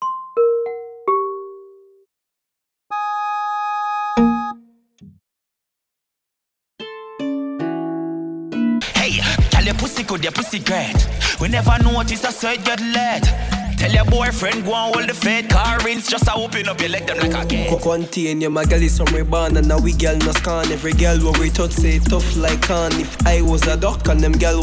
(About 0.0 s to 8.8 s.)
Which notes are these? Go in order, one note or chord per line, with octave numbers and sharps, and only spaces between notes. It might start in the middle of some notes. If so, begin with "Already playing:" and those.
C6
A#4
F#5
G4
G#5 D#6
A#3
A4 A5 C6
C#4 D5
E3 F#4
A#3 D4 B4 E5 B5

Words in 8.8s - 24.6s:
Hey, tell your pussy good, your pussy great. We never notice saw it get late. Tell your boyfriend go and hold the fate. Car rings just a open up your leg them like a gate. Contain your my girl is from born and now we girl no scan Every girl where we touch say tough like can If I was a duck and them girl